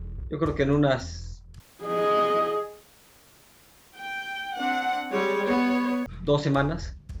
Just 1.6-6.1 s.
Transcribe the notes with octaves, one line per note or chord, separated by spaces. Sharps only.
G#4 D#5
G5
C4 D4 F#5
G3 G#3 C#5 D5
B3 C#5